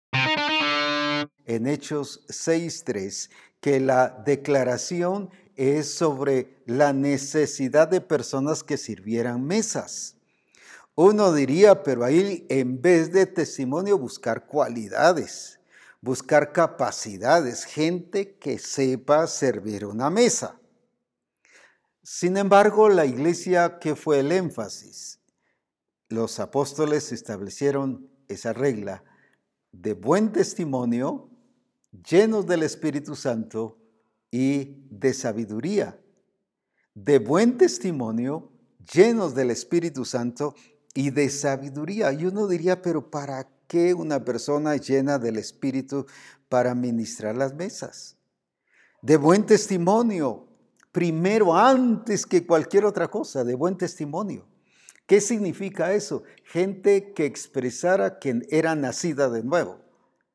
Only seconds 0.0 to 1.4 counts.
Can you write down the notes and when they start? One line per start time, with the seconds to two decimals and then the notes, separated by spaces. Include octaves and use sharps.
0.14 C3
0.26 D#4
0.37 D4
0.49 D#4
0.60 D3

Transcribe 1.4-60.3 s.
en Hechos 6.3, que la declaración es sobre la necesidad de personas que sirvieran mesas. Uno diría, pero ahí en vez de testimonio buscar cualidades, buscar capacidades, gente que sepa servir una mesa. Sin embargo, la iglesia, ¿qué fue el énfasis? Los apóstoles establecieron esa regla de buen testimonio, llenos del Espíritu Santo y de sabiduría. De buen testimonio, llenos del Espíritu Santo y de sabiduría. Y uno diría, pero ¿para qué una persona llena del Espíritu para ministrar las mesas? De buen testimonio, primero, antes que cualquier otra cosa, de buen testimonio. ¿Qué significa eso? Gente que expresara que era nacida de nuevo.